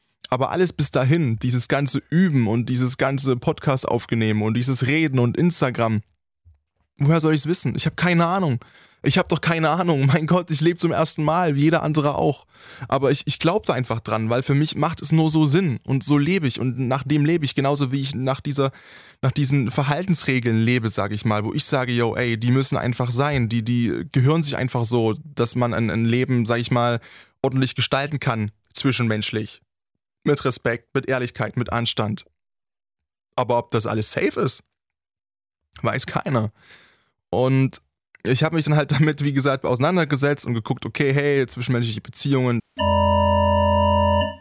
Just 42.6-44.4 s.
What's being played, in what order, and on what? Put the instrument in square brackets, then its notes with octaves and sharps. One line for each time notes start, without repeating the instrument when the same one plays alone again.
[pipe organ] F2 G#3 D5 A#5 B5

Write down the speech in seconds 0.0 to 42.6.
Aber alles bis dahin, dieses ganze Üben und dieses ganze Podcast aufnehmen und dieses Reden und Instagram, woher soll ich es wissen? Ich habe keine Ahnung. Ich habe doch keine Ahnung. Mein Gott, ich lebe zum ersten Mal, wie jeder andere auch. Aber ich, ich glaube da einfach dran, weil für mich macht es nur so Sinn. Und so lebe ich. Und nach dem lebe ich, genauso wie ich nach dieser, nach diesen Verhaltensregeln lebe, sage ich mal, wo ich sage, yo, ey, die müssen einfach sein. Die, die gehören sich einfach so, dass man ein, ein Leben, sage ich mal, ordentlich gestalten kann zwischenmenschlich. Mit Respekt, mit Ehrlichkeit, mit Anstand. Aber ob das alles safe ist, weiß keiner. Und ich habe mich dann halt damit, wie gesagt, auseinandergesetzt und geguckt, okay, hey, zwischenmenschliche Beziehungen,